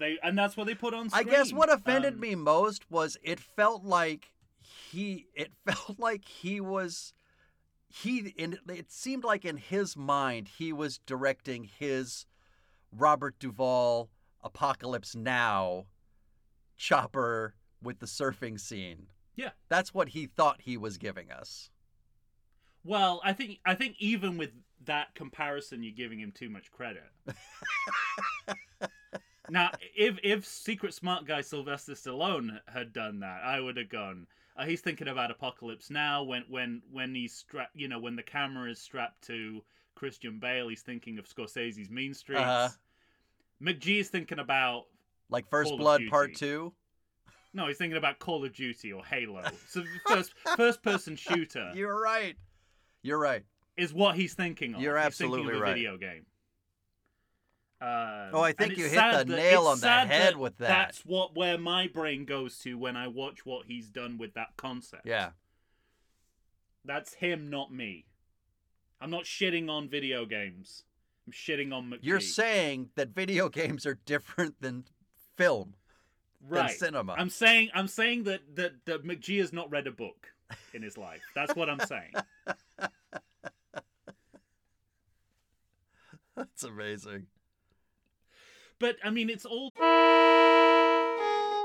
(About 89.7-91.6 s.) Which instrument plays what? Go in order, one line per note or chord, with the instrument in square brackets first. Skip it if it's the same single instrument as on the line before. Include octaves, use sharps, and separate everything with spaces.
[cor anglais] E4 [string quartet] A#4
[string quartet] G#4